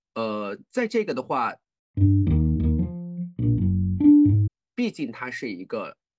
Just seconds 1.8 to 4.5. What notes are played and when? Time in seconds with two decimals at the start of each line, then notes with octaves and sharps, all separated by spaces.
1.97 G2
2.27 D#2
2.60 D#2
2.79 F3
3.39 A#1
3.58 F#1
4.00 D4
4.25 G#2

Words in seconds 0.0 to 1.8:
呃，在这个的话，